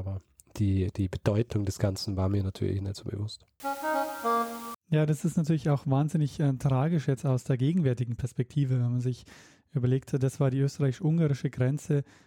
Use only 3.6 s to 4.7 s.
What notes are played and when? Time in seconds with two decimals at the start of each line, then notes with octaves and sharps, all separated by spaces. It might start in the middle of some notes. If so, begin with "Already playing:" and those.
3.64 C#4
3.83 D#4
3.94 C#4
4.24 A#3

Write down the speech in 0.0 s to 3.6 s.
aber die, die Bedeutung des Ganzen war mir natürlich nicht so bewusst.